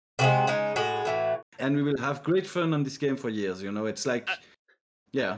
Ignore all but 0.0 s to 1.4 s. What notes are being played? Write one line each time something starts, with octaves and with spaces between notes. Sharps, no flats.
C3 E3 G#3 F#4
C#3 G#3 D#4
A2 G#3 F#4
A2 E3 A3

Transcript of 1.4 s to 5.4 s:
and we will have great fun on this game for years. You know, it's like, yeah.